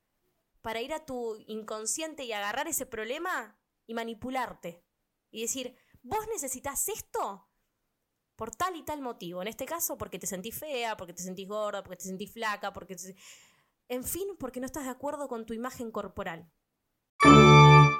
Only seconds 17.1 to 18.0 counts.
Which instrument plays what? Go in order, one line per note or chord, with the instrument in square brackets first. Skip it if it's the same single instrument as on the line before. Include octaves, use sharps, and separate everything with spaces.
[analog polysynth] D2 A4 D7 [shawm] D6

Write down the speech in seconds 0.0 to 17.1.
Para ir a tu inconsciente y agarrar ese problema y manipularte. Y decir, vos necesitas esto por tal y tal motivo. En este caso, porque te sentís fea, porque te sentís gorda, porque te sentís flaca, porque te... En fin, porque no estás de acuerdo con tu imagen corporal.